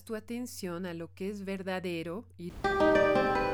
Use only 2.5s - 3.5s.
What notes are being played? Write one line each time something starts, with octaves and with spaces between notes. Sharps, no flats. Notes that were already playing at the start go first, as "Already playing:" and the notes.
G4
D#4
D5
C4
B4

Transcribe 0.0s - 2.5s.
tu atención a lo que es verdadero y